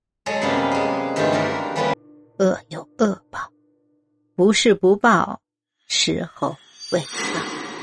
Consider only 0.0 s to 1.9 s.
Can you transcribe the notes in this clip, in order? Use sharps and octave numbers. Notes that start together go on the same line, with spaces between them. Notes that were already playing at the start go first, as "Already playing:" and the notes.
F#3 G#3 G#4 A4 C#5 A#5
F#2 C3 G3 A#3 B3 C#4
G#3 G#4
G2 D#3 E3 A3 D#4 F4
G3 A#3 D4 F#4 A#4
E3 F3 G3 A#3 B3 C#4